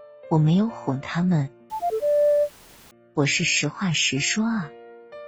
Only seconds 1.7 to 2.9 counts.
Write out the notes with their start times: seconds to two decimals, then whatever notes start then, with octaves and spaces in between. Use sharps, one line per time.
1.71 A5
1.81 F5
1.91 A4
2.01 D5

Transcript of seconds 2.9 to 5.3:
我是实话实说啊。”